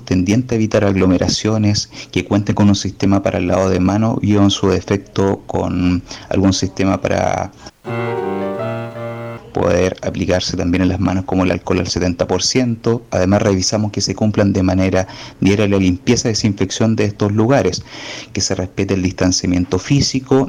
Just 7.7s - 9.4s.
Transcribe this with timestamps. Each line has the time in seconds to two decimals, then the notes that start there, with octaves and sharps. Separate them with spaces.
7.86 A#2 F#4
7.98 F#4
8.07 A#4
8.10 G4
8.17 F#4
8.23 G2 G4
8.41 D5
8.59 A#2 E5
8.95 A#2 D5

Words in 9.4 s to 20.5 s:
poder aplicarse también en las manos como el alcohol al 70%. Además revisamos que se cumplan de manera diaria la limpieza y desinfección de estos lugares, que se respete el distanciamiento físico